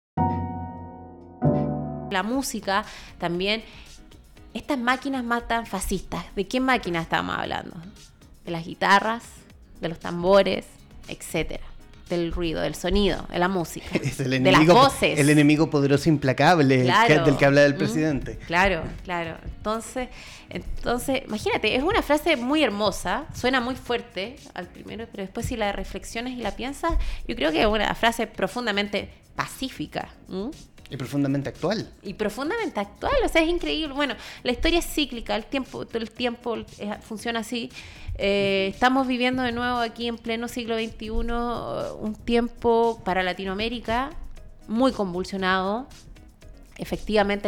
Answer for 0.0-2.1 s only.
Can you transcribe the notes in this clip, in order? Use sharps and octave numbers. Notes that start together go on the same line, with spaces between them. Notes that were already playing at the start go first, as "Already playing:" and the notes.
F#1 F2 F3 B3 F#5 A#5
D2 D3 G#3 B3